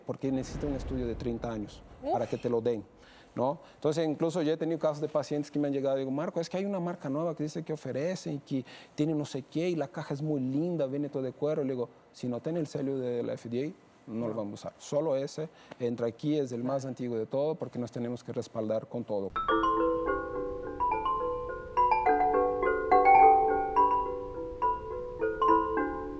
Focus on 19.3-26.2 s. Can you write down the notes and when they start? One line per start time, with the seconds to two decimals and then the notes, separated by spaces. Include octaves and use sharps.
19.36 E6
19.48 E4 A4 C5 D6
19.63 C6
19.77 E4 B4
20.06 D4 G4 C5
20.34 D4 F#4 B4
20.63 D4 F#4 A4 C5
20.80 B5
20.91 E4 A4 C5 A5
21.05 C6
21.20 E4 B4
21.49 F#4 A4 C5
21.77 F#4 B4 B5
21.91 A5
22.05 D4 A4 C5 F#5
22.20 F#5
22.33 D4 G4 B4
22.63 F#4 A4 C5
22.92 D4 G4 B4 F#5
23.05 G5
23.15 A5
23.19 D4 F#4 A4 G5
23.48 D4 G4 C5
23.76 D4 G4 B4 B5
23.91 B5
24.05 F#4 B4
24.34 E4 B4
24.62 F#4 A4 C5 B5
24.91 F#4 B4
25.19 E4 A4 C5
25.42 C6
25.48 E4 A4 C5 B5
25.77 D4 F#4 C5